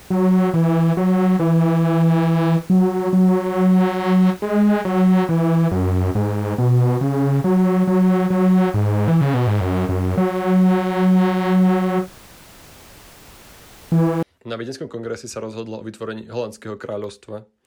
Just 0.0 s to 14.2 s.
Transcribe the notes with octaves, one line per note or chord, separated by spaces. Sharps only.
F#3
E3
F#3
E3
F#3
F#3
G#3
F#3
E3
F#2
G#2
B2
C#3
F#3
F#3
F#3
G#2
E3
C#3
B2
G#2
F#2
F#2
F#3
E3